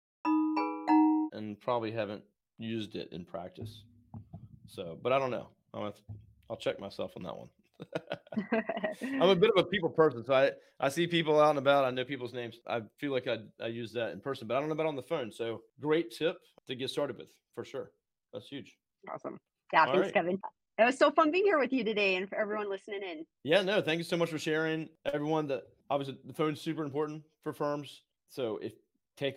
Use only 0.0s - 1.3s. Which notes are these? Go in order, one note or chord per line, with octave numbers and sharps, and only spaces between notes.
D#4 B5 D#6
G#4 B4 G#5 B5
D#4 F#5 A#5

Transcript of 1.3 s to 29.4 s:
and probably haven't used it in practice. So but i don't know. I'll, I'll check myself on that one I'm a bit of a people person, so I I see people out and about. I know people's names. I feel like I I use that in person, but I don't know about on the phone. So great tip to get started with for sure. That's huge. Awesome. Yeah, All thanks, right. Kevin. It was so fun being here with you today, and for everyone listening in. Yeah, no, thank you so much for sharing, everyone. That obviously the phone's super important for firms. So if take